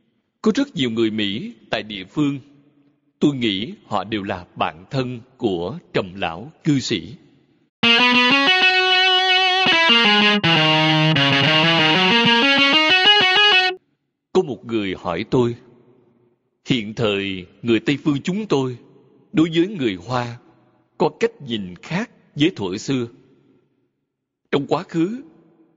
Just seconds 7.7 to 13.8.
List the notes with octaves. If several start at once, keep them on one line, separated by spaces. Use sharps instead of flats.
A#3
B3
B3
C#4
F#4
F#4
F#4
E4
A#3
G#3
G#3
E3
D#3
C#3
C#3
C#3
D#3
E3
D#3
F#3
A#3
A#3
C#4
C#4
D#4
F#4
G#4
F#4
G#4
F#4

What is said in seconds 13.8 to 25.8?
Có một người hỏi tôi, hiện thời người Tây Phương chúng tôi đối với người Hoa có cách nhìn khác với thuở xưa. Trong quá khứ,